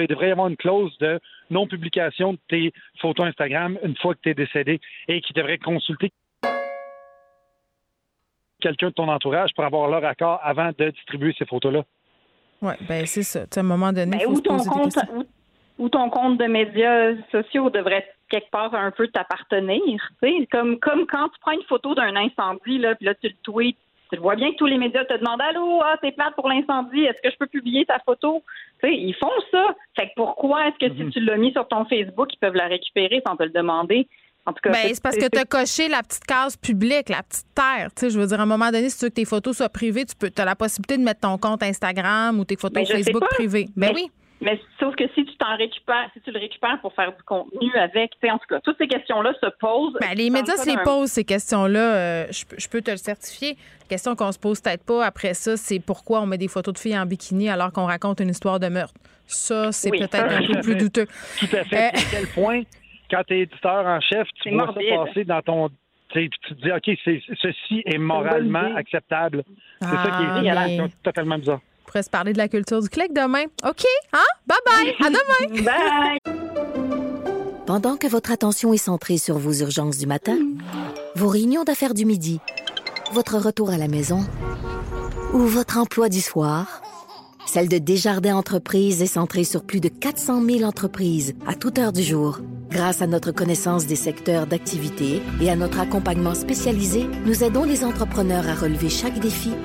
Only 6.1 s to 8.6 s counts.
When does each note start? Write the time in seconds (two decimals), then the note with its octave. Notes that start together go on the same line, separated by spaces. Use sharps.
6.43 C#5 F5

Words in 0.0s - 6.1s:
Il devrait y avoir une clause de non-publication de tes photos Instagram une fois que tu es décédé et qui devrait consulter